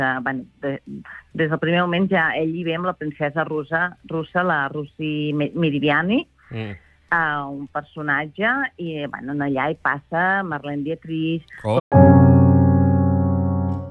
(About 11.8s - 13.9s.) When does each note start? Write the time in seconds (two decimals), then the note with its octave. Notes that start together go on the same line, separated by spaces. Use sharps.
11.92 F#2 C3 C#4 G#5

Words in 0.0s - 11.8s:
Eh, bueno, de, des del primer moment ja ell hi ve amb la princesa russa, russa la Russi Miriviani, Mm. Eh, un personatge, i bueno, allà hi passa Marlene Dietrich, Oh.